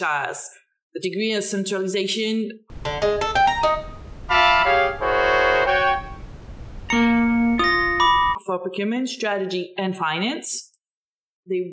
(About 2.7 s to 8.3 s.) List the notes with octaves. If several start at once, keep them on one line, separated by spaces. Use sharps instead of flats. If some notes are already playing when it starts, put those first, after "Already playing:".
D3
G#3
A4
G5
A#5
D#4
F4 E5 F5 A5 B5 D6
G4 G#4 C#5 F5
E4 F#4 G#4 A#4 C5 C#5
F#4 C#5 G5
A#3 A#5 C#7
F4 D#6 A#6
B5 D6